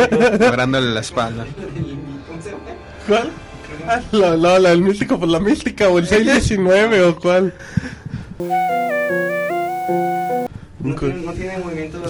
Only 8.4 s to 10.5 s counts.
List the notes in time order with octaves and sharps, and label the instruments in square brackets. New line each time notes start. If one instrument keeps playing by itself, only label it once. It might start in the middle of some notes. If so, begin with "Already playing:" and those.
Already playing: [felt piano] F3
[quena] F#5
[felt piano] B3 [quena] F5
[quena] D5
[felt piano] F3 [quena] C#5
[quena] D5
[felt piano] F4 [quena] F5
[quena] F#5
[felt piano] F3
B3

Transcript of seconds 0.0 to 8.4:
quebrándole la espalda. ¿Cuál? Ah, la, la, la, el místico, pues la mística o el 619 o cuál.